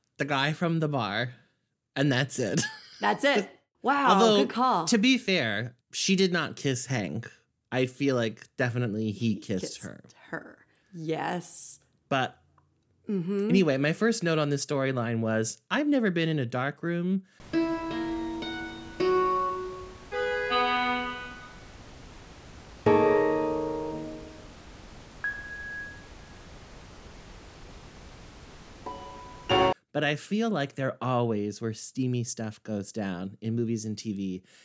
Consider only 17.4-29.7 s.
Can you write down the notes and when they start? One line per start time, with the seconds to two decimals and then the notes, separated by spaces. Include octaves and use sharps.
17.53 E4
17.91 A#3
18.42 F#5
19.00 F#3 F#4
20.13 G#4 B4
20.50 B3
22.86 D#3 A#3 D#4 G#4 A4 C#5
25.24 G#6
28.86 B5
29.49 C#2 A2 F#3 F7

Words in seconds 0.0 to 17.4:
the guy from the bar, and that's it. that's it. Wow. Although, good call. to be fair, she did not kiss Hank. I feel like definitely he kissed, Kissed her. Her. Yes. But Mm-hmm. anyway, my first note on this storyline was I've never been in a dark room,